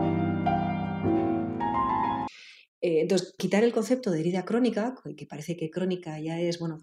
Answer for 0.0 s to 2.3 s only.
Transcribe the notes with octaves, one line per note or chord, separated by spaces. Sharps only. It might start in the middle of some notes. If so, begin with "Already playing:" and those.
Already playing: G2 E3 G3 B3 D#4 F5 G5
F5 G5
A2 F#3 B3 E4
G#5 A#5
A#5 C6
A5 B5
G#5 A#5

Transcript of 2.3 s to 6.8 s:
Eh, entonces, quitar el concepto de herida crónica, que parece que crónica ya es, bueno,